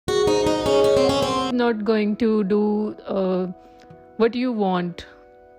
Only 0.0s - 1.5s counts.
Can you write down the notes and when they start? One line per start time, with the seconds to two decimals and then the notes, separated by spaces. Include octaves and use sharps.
0.08 F#4 G#4
0.27 D#4 C5
0.46 D#4 D#5
0.66 C#4 G#4
0.84 C#4 C#5
0.97 C4
1.04 F#5
1.09 C#4
1.22 C4 C6